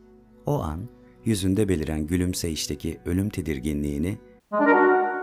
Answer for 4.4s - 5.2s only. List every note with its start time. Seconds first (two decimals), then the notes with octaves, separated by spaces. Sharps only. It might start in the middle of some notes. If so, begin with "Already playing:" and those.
4.53 G#3
4.60 D4
4.67 A#4
4.74 F#4